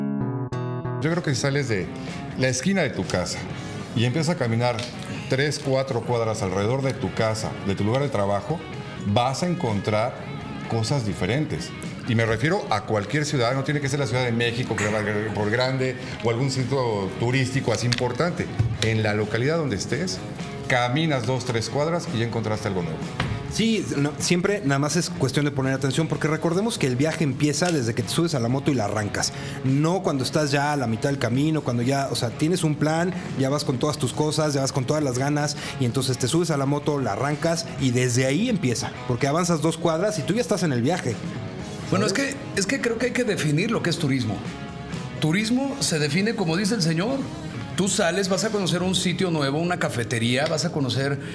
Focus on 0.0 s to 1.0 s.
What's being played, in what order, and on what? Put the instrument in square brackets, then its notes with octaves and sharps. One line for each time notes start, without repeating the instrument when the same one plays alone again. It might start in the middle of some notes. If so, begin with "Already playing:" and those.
Already playing: [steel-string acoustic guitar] C#3 [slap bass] G#3
[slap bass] B2
[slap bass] B2 [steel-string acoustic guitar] E3
[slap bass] B2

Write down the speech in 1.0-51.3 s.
Yo creo que si sales de la esquina de tu casa y empiezas a caminar tres, cuatro cuadras alrededor de tu casa, de tu lugar de trabajo, vas a encontrar cosas diferentes. Y me refiero a cualquier ciudad, no tiene que ser la Ciudad de México por grande o algún centro turístico así importante. En la localidad donde estés, caminas dos, tres cuadras y ya encontraste algo nuevo. Sí, siempre nada más es cuestión de poner atención porque recordemos que el viaje empieza desde que te subes a la moto y la arrancas. No cuando estás ya a la mitad del camino, cuando ya, o sea, tienes un plan, ya vas con todas tus cosas, ya vas con todas las ganas y entonces te subes a la moto, la arrancas y desde ahí empieza, porque avanzas dos cuadras y tú ya estás en el viaje. Bueno, es que, es que creo que hay que definir lo que es turismo. Turismo se define como dice el Señor, Tú sales, vas a conocer un sitio nuevo, una cafetería, vas a conocer